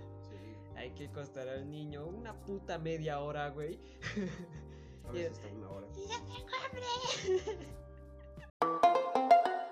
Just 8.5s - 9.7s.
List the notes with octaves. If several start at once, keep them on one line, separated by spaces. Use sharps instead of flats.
E3
F4
C5
C4
F5
F#4